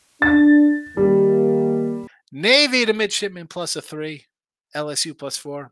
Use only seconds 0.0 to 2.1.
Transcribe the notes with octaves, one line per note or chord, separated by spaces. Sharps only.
D4 A6
D#3 G3 A#3 G4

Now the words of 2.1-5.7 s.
Navy to midshipman plus a three. LSU plus four.